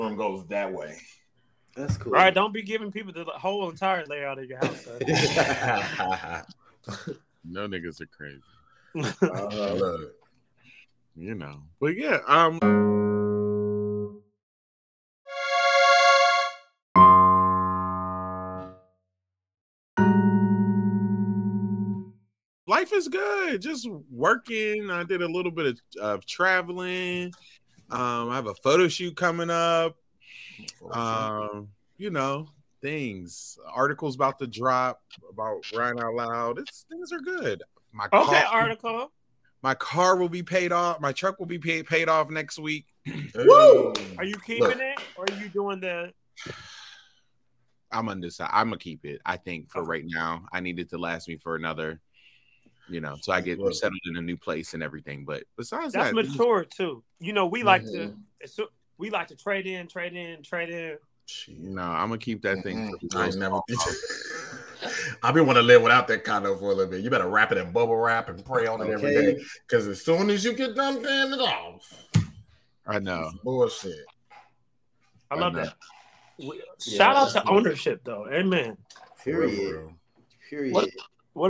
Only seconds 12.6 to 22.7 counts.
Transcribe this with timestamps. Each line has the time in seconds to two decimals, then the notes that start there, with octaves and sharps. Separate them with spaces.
12.61 G#2
15.25 C#5 F5 C#6 C7
16.96 F#2 C6
19.97 A2 G3 G#3 F#4 A#5 F#6